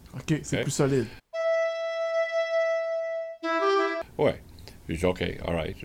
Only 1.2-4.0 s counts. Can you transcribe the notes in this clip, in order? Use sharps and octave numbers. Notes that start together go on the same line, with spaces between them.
E5
E4
G4
E4